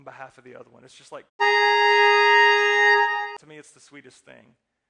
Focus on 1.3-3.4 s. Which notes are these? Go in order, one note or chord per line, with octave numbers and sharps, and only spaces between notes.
G#4 A#5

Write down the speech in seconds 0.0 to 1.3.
behalf of the other one. It's just like,